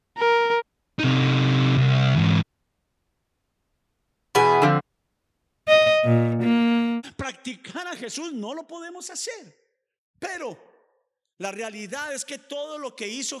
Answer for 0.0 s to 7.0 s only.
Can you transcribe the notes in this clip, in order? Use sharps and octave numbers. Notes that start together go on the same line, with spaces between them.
A#4
C3 D#4
C2
G#2 E3
E2 B2 B3 E4 G#4
D3 F3 C4
D#5
A#2
A#3